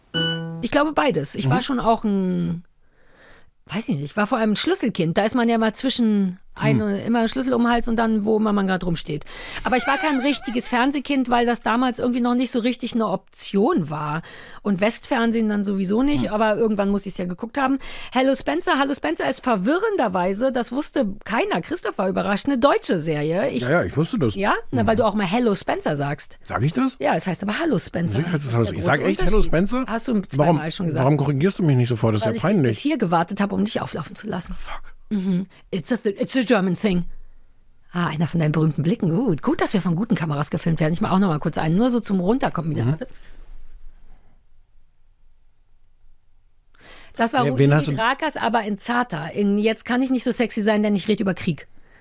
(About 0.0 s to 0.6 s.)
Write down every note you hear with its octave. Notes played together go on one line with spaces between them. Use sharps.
E3 F#6